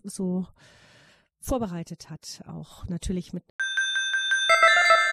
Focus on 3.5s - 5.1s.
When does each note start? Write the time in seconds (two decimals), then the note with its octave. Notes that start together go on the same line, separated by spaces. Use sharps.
3.60 G6
3.77 G6
3.96 G6
4.14 G6
4.31 G6
4.49 E5 C7
4.62 E5
4.68 A6
4.76 F5
4.85 E5 C7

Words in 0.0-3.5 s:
so vorbereitet hat, auch natürlich mit